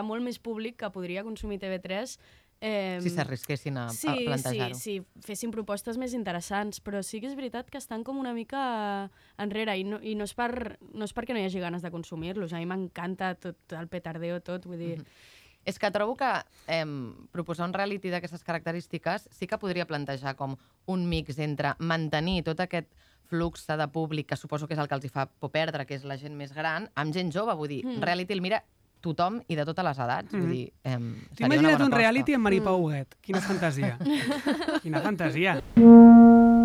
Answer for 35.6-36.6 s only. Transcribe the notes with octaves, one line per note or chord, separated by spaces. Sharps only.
A#3